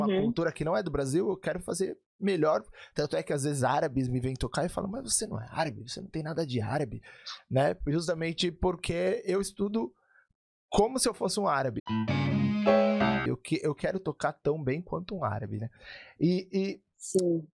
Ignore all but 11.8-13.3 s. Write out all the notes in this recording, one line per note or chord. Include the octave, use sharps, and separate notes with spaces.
A2 B5
G2 A#2 C#3 D5 G#5
G#3
G#4 B4 C#5 E5 G5
C2 G4 C#5